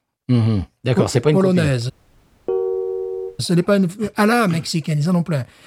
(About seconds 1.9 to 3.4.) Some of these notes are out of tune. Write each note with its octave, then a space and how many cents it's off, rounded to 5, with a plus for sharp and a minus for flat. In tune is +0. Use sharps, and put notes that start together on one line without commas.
F#4 +40 A#4 +0